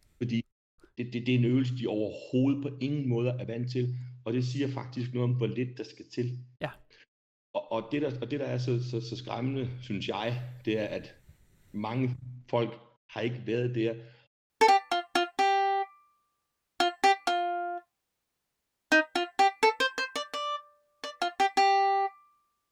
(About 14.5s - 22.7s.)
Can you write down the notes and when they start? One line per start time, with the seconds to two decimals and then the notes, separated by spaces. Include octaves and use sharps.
14.61 A4
14.68 G4
14.91 F4
15.15 F4
15.39 G4
16.80 F4
17.04 G4
17.27 F4
18.92 D#4
19.15 F4
19.39 G4
19.63 A4
19.80 C5
19.98 C5
20.16 D5
20.34 D5
21.04 D5
21.22 F4
21.40 G4
21.57 G4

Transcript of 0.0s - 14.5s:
Fordi det, det, det er en øvelse, de overhovedet på ingen måde er vant til, og det siger faktisk noget om, hvor lidt der skal til. Ja. Og, og, det, der, og det, der er så, så, så skræmmende, synes jeg, det er, at mange folk har ikke været der,